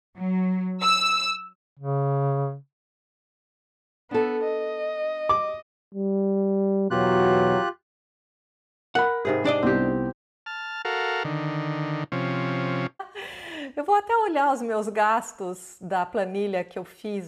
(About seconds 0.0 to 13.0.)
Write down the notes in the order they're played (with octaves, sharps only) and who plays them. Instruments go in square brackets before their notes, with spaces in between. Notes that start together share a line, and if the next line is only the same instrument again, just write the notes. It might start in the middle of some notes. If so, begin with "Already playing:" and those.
[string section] F#3
E6
[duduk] C#3
[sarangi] B3 [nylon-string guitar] D4 A4
[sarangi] D#5
[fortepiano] D6
[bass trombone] G3
[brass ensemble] E2 F#3 [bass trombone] B2 [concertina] F4 G4 F#6
[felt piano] A#4 B5 [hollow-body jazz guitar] F#5
[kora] G#2 C3 G#4
[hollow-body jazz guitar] D4 D5 D#5
[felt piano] C2 B3 [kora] C4 G4
[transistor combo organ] A5 F6
F#4 A4 A#4 F5
D3 D#3
C3 F3 C#4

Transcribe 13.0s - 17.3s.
eu vou até olhar os meus gastos da planilha que eu fiz.